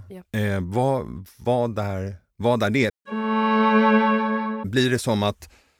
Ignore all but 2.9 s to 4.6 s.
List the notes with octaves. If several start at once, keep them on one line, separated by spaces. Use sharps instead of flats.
A3 C#5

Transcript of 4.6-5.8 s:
Blir det som att